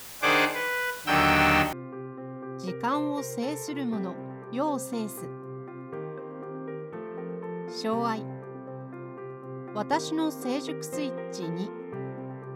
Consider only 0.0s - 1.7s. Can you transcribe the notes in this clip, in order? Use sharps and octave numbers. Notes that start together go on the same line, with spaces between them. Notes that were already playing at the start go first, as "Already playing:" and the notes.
D#3 D4 G#4 C5 F#5 D6
B4
D#2 D3 F#3 G5 E6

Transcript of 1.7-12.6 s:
時間を制する者世を制す。障愛 私の成熟スイッチ2